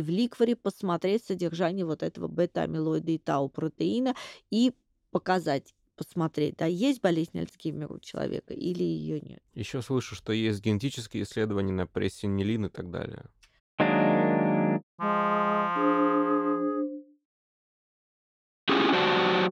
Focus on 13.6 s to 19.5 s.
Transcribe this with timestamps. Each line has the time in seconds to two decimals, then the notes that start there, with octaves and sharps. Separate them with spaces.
13.80 D#3 F#3 G#3 A#3 D4
15.01 F3 G#3
15.76 D4 G#4 C5
18.69 A3 C#4 E4 F4 G4 G#4
18.92 F#3 F#4 G4 C5 D5 A5